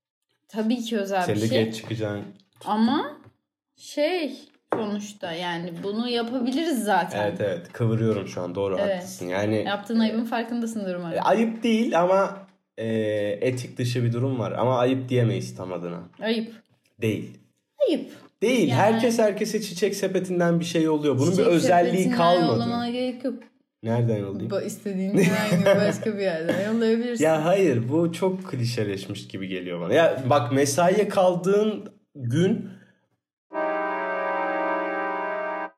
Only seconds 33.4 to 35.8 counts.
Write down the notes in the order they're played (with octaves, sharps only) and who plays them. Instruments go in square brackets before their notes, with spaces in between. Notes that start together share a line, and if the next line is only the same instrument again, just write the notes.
[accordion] F#3 G#3 D#4 E4 G4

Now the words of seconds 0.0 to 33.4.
tabii ki özel Senin bir şey. geç çıkacağın. Ama şey sonuçta yani bunu yapabiliriz zaten. Evet evet kıvırıyorum şu an doğru Evet. haklısın. Yani Yaptığın ayıbın farkındasındır e, umarım. ayıp değil ama e, etik dışı bir durum var. Ama ayıp diyemeyiz tam adına. Ayıp. Değil. Ayıp. Değil. Yani- Herkes herkese çiçek sepetinden bir şey oluyor. Bunun Çiçek bir özelliği kalmadı. Yollamana gerek yok. Nereden yollayayım? Bu istediğin herhangi başka bir yerden yollayabilirsin. Ya hayır bu çok klişeleşmiş gibi geliyor bana. Ya bak mesaiye kaldığın gün